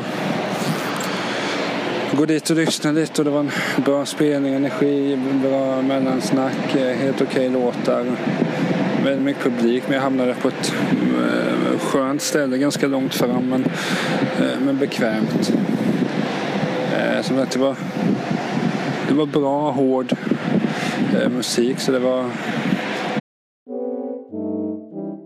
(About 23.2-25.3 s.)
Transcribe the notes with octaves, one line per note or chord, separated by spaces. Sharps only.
B3 C4 G4 A4 B4 C#5
G2 A3 D#4
E3 G3 C#4 D#4 E4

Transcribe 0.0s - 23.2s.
att gå dit och lyssna lite och det var en bra spelning, energi, bra mellansnack, eh, helt okej okay låtar. Väldigt mycket publik men jag hamnade på ett eh, skönt ställe ganska långt fram men, eh, men bekvämt. Eh, som det var, det var bra, hård musik så det var